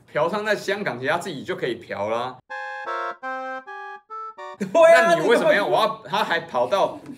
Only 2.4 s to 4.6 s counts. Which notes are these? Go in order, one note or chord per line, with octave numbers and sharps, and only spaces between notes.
C5 G#5 A5
F4 A#4 C5 C#5 E5 F5
C4 C5 G5
G4 G#5
A4
F#4 D5 A#5 D6